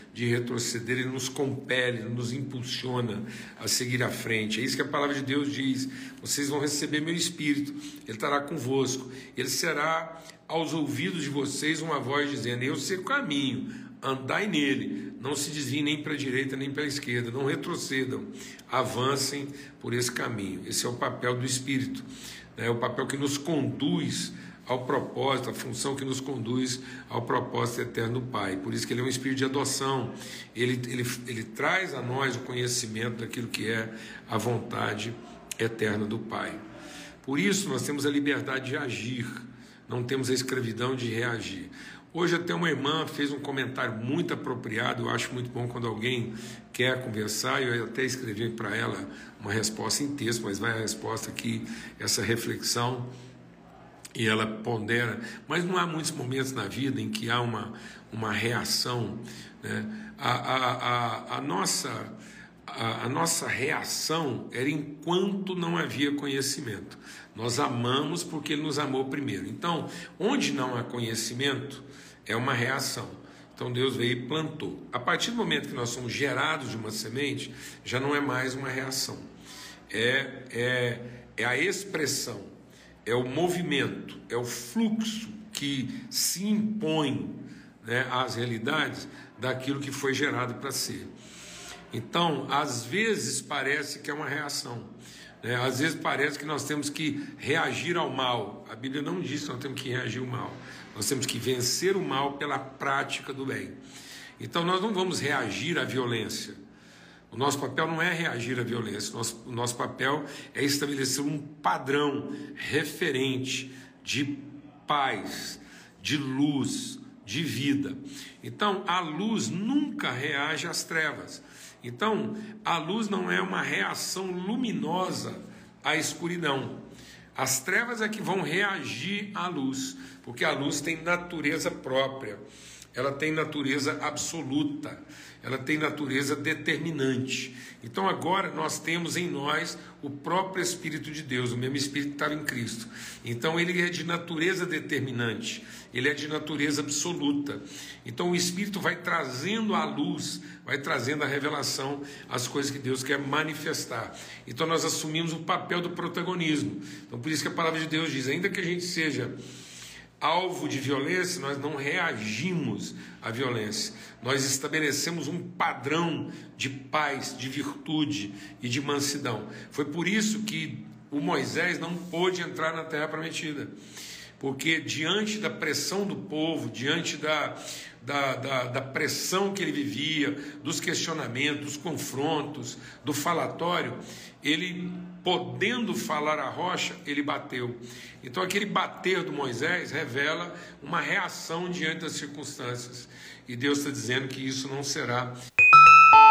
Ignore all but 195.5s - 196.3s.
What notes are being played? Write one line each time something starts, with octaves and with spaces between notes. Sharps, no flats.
D#7
E6
E7
A5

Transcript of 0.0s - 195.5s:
de retroceder, ele nos compele, ele nos impulsiona a seguir à frente. É isso que a palavra de Deus diz: vocês vão receber meu Espírito, ele estará convosco, ele será aos ouvidos de vocês uma voz dizendo: Eu sei o caminho, andai nele, não se desviem nem para a direita nem para a esquerda, não retrocedam, avancem por esse caminho. Esse é o papel do Espírito, né? é o papel que nos conduz ao propósito, a função que nos conduz ao propósito eterno do Pai. Por isso que ele é um espírito de adoção, ele, ele, ele traz a nós o conhecimento daquilo que é a vontade eterna do Pai. Por isso nós temos a liberdade de agir não temos a escravidão de reagir. Hoje até uma irmã fez um comentário muito apropriado, eu acho muito bom quando alguém quer conversar, eu até escrevi para ela uma resposta em texto, mas vai a resposta aqui, essa reflexão, e ela pondera, mas não há muitos momentos na vida em que há uma, uma reação, né? a, a, a, a nossa a, a, nossa reação era enquanto não havia conhecimento. Nós amamos porque Ele nos amou primeiro. Então, onde não há conhecimento, é uma reação. Então Deus veio e plantou. A partir do momento que nós somos gerados de uma semente, já não é mais uma reação. É, é, é a expressão, é o movimento, é o fluxo que se impõe né, às realidades daquilo que foi gerado para ser. Então, às vezes parece que é uma reação. Né? Às vezes parece que nós temos que reagir ao mal. A Bíblia não diz que nós temos que reagir ao mal. Nós temos que vencer o mal pela prática do bem. Então, nós não vamos reagir à violência. O nosso papel não é reagir à violência, o nosso, o nosso papel é estabelecer um padrão referente de paz, de luz, de vida. Então, a luz nunca reage às trevas. Então, a luz não é uma reação luminosa à escuridão. As trevas é que vão reagir à luz, porque a luz tem natureza própria, ela tem natureza absoluta ela tem natureza determinante. Então agora nós temos em nós o próprio Espírito de Deus, o mesmo Espírito que estava em Cristo. Então ele é de natureza determinante, ele é de natureza absoluta. Então o Espírito vai trazendo à luz, vai trazendo a revelação as coisas que Deus quer manifestar. Então nós assumimos o papel do protagonismo. Então por isso que a palavra de Deus diz: ainda que a gente seja alvo de violência, nós não reagimos à violência. Nós estabelecemos um padrão de paz, de virtude e de mansidão. Foi por isso que o Moisés não pôde entrar na terra prometida. Porque diante da pressão do povo, diante da, da, da, da pressão que ele vivia, dos questionamentos, dos confrontos, do falatório, ele podendo falar a rocha, ele bateu. Então, aquele bater do Moisés revela uma reação diante das circunstâncias. E Deus está dizendo que isso não será